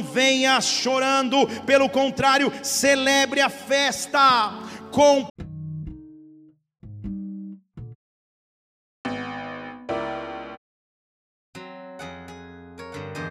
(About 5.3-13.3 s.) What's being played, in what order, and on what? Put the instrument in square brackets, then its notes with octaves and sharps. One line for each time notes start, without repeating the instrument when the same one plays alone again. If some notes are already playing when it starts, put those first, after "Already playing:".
[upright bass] F#2 D#3
D3 D#4
G#2
G3 D#4
A#2 D3
[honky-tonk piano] G#1 [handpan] B3
[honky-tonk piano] C#2 E4 [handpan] A#4 D5
[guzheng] F#3 C4
F2 G#4 F#5
G#4
A#4 C#5
G2 D3 F#5
E2 G2 G#4 C5 D#5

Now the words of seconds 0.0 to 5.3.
venha chorando, pelo contrário, celebre a festa com